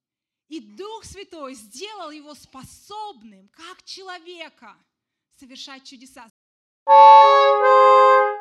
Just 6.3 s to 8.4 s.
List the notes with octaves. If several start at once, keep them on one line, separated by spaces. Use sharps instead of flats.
C#5 A5
G#4
C5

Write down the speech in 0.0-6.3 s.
и Дух Святой сделал его способным, как человека, совершать чудеса.